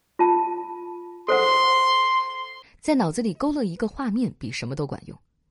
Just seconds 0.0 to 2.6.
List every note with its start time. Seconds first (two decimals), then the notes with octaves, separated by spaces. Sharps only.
0.19 F4 A5
1.28 A4 C5 F#5 C6